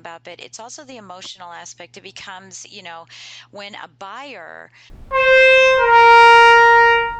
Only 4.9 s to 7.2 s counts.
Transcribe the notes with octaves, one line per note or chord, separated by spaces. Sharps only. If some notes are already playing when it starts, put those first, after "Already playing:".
C5
A#4